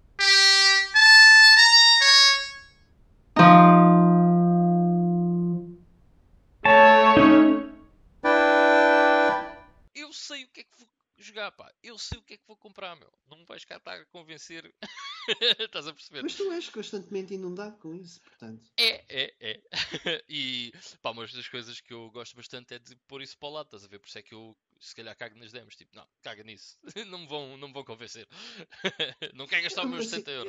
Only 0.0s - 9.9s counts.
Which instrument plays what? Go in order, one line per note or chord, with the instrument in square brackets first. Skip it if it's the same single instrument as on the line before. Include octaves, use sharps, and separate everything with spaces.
[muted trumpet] G4
A5
A#5
C#5
[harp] F3 D#4
[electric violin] A3 C#5 [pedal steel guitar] A5
[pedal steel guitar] C#4 D#4
[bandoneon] D4 E4 B4 D5 G5